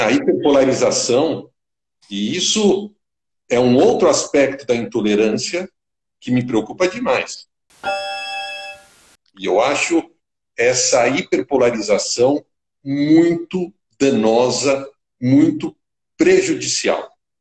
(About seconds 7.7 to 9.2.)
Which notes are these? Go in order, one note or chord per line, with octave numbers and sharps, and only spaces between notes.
D5 G5 F6 G#6 E7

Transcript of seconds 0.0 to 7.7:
A hiperpolarização, e isso é um outro aspecto da intolerância que me preocupa demais.